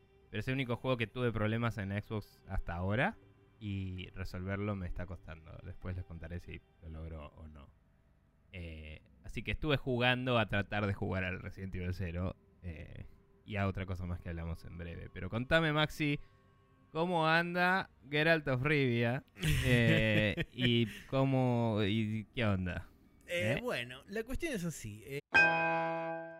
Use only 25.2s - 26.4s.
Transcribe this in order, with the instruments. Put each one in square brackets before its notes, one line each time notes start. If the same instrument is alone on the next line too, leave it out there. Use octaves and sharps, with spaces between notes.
[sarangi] E3 [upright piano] G6 D#7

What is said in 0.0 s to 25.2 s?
Pero es el único juego que tuve problemas en Xbox hasta ahora. Y resolverlo me está costando. Después les contaré si lo logro o no. Eh, así que estuve jugando a tratar de jugar al Resident Evil 0. eh, y a otra cosa más que hablamos en breve. Pero contame, Maxi, ¿cómo anda Geralt of Rivia? Eh, y cómo. y qué onda. Bueno, la cuestión es así.